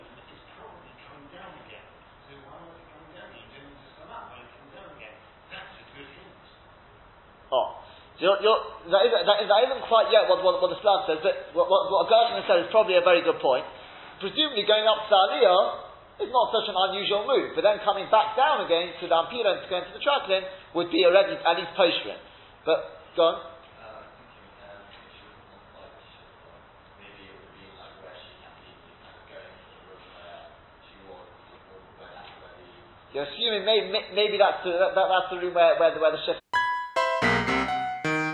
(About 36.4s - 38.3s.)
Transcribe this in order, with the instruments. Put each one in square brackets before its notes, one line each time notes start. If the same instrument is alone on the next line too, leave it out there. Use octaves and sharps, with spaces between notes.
[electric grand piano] B5 G#6
C5 E5 B5 C6
B1 A#3 G#4 B6
C2 C3 C7
F#5
D#3